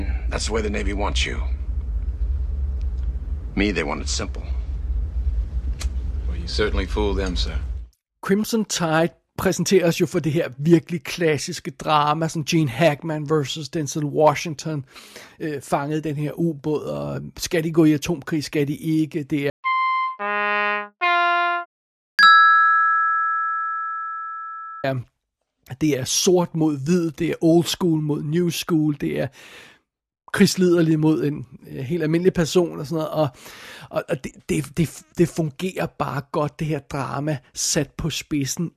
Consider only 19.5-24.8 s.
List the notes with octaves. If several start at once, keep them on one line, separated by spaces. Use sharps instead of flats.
C6
G#3
F4
E6 G#6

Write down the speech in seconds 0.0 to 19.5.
that's the way the Navy wants you. Me, they want it simple. Well, you certainly fooled them, sir. Crimson Tide præsenteres jo for det her virkelig klassiske drama, som Gene Hackman versus Denzel Washington øh, fangede den her ubåd, og skal de gå i atomkrig, skal de ikke, det